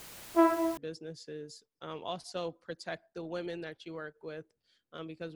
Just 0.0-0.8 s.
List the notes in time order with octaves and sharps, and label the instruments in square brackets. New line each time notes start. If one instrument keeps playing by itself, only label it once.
[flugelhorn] E4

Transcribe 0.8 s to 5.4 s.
businesses? Um, also, protect the women that you work with, um, because